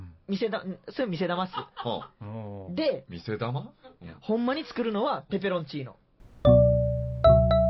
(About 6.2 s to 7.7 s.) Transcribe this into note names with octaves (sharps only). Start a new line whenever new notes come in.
C#2 B2 F#3 D5
C#2 B2 F#3 E5
E5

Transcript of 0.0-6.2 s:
うん。店だ、んそれ店騙す。ほう。おう、で、店玉うん。ほんまに作るのはペペロンチーノ。